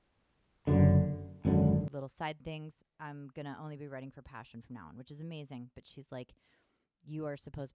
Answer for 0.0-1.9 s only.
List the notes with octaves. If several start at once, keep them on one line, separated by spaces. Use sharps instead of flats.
F#1 F#2 D3
G#1 F#2 D3